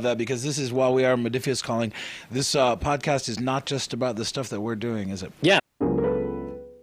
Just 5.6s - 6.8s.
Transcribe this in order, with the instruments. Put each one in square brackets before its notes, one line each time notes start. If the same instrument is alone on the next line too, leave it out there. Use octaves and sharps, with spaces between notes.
[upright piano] C#2 C#3 F#3 B3 D4 [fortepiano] G#4 A#4
[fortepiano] A#4
A4 B4